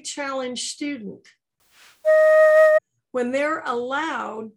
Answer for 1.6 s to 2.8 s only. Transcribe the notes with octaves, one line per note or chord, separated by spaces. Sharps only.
D#5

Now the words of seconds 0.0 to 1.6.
challenged student,